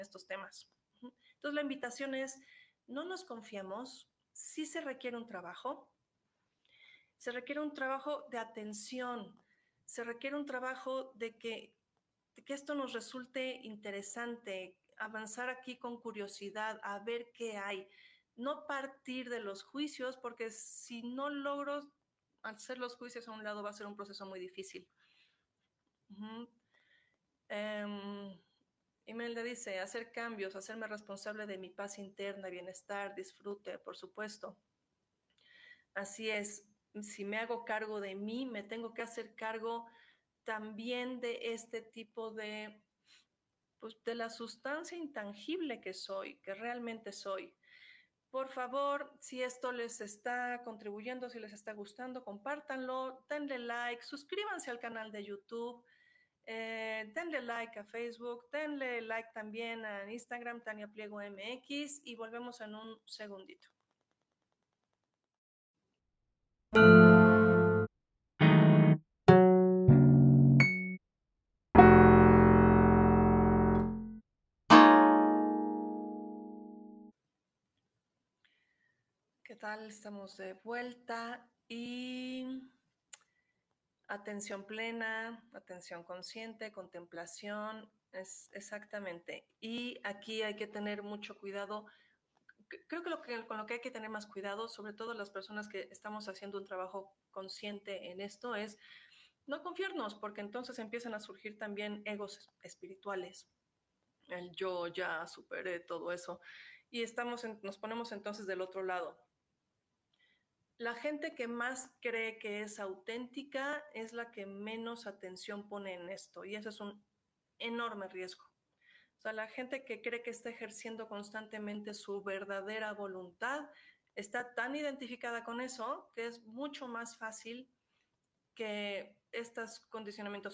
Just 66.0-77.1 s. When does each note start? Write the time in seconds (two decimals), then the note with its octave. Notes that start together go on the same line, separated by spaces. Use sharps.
66.75 G#2 F3 A3 A4 F6 F#6
68.41 D#3 E3 F#3 G#3 A3 D#4
69.28 F#3
69.88 C#3 A#3 D4
70.60 C#7
71.75 F1 F#4
74.70 G#3 A#3 D#4 F4 A4 C#5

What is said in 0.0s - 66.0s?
estos temas. Entonces la invitación es, no nos confiemos, sí se requiere un trabajo, se requiere un trabajo de atención, se requiere un trabajo de que, que esto nos resulte interesante, avanzar aquí con curiosidad, a ver qué hay, no partir de los juicios, porque si no logro hacer los juicios a un lado va a ser un proceso muy difícil. Imelda dice, hacer cambios, hacerme responsable de mi paz interna, bienestar, disfrute, por supuesto. Así es, si me hago cargo de mí, me tengo que hacer cargo también de este tipo de, pues, de la sustancia intangible que soy, que realmente soy. Por favor, si esto les está contribuyendo, si les está gustando, compártanlo, denle like, suscríbanse al canal de YouTube. Eh, denle like a Facebook, denle like también a Instagram, Tania Pliego MX y volvemos en un segundito.